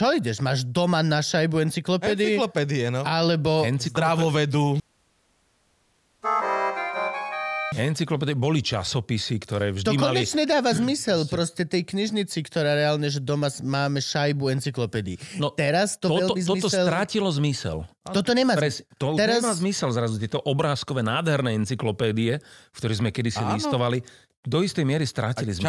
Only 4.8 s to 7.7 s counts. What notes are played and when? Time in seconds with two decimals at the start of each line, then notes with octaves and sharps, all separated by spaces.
6.24 A3 A#3 G#4 A4
6.41 G3 E4 C5 D#5
6.76 F4 F5 G5
6.94 F#3 G#3 G5
7.13 G#5 C#6
7.31 D#5 G5